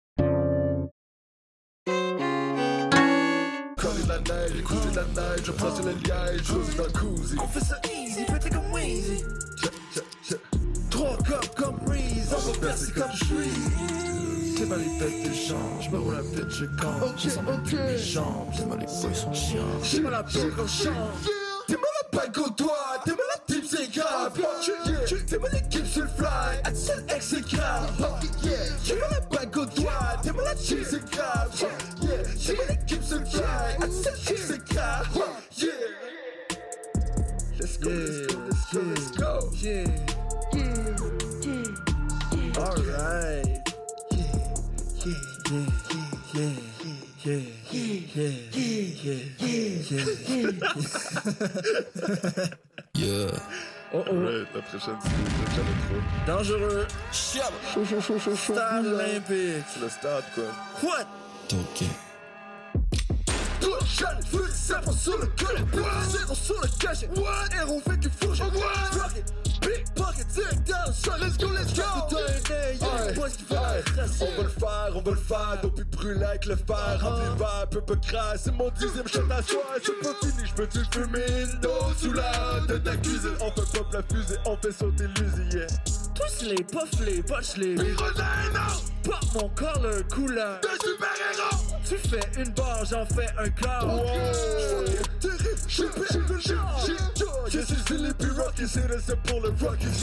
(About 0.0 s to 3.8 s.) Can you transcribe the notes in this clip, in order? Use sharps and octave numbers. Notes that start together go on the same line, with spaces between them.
F2 C#3 F3 D5
F#3 C5
C#3 F4 G4
B3 G5
E3 C#4 D4 F#4 C#5